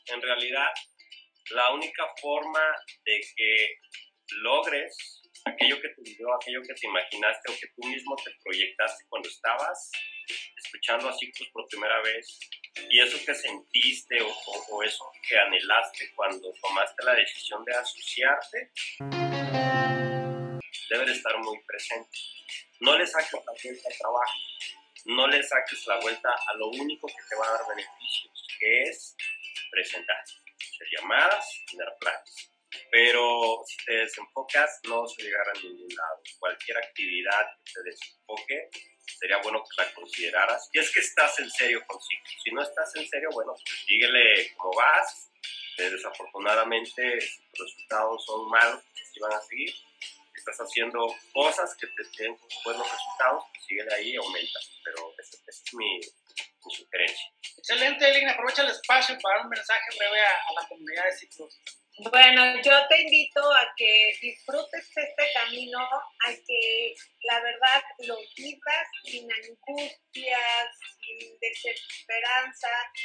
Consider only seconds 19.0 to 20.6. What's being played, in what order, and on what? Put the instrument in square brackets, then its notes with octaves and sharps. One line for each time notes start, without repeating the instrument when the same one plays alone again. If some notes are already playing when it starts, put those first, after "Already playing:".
Already playing: [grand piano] C#3
[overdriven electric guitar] F4
[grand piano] C#3
[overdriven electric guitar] C#4
[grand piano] C#3
C3
[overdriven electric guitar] C4
[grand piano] A#2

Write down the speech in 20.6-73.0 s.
debe de estar muy presente. No le saques la vuelta al trabajo, no le saques la vuelta a lo único que te va a dar beneficios, que es presentar, hacer llamadas, tener planes. Pero si te desenfocas, no vas a llegar a ningún lado. Cualquier actividad que te desenfoque, sería bueno que la consideraras. Y es que estás en serio consigo. Si no estás en serio, bueno, pues síguele vas. Eh, desafortunadamente, si tus resultados son malos, sí van a seguir. Estás haciendo cosas que te den buenos resultados, pues síguele ahí y aumenta. Pero esa, esa es mi, mi, sugerencia. Excelente, Elena. Aprovecha el espacio para dar un mensaje breve a, a la comunidad de ciclos. Bueno, yo te invito a que disfrutes este camino, a que la verdad lo vivas sin angustias, sin desesperanza,